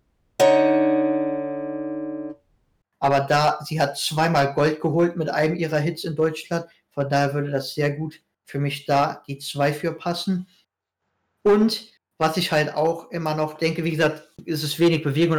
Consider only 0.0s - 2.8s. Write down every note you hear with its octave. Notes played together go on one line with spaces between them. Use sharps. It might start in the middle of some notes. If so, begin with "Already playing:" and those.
D3 D#4 C#5 F#5